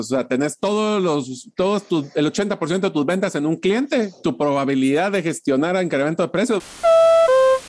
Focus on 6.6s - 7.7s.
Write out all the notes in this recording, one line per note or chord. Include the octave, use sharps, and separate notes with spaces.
E5
C5